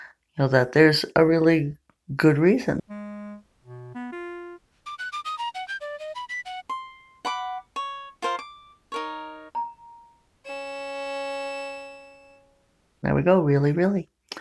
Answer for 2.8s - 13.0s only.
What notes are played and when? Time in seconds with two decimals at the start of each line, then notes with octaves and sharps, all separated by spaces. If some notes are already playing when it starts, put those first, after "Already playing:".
2.90 G#3
3.64 B2
3.94 B3
4.12 F4
4.86 D6
4.99 F#6
5.13 D6
5.25 D#6
5.39 A#5
5.55 F#5
5.68 G6
5.81 D5
6.00 D#5
6.15 B5
6.29 B6
6.46 F#5
6.69 C6
7.25 F#5 B5 D6
7.76 C#5
8.22 F4 A#4 C5 F5
8.39 D6
8.92 D#4 A#4 C#5
9.55 A#5
10.45 C#4 E7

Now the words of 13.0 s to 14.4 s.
There we go, really, really.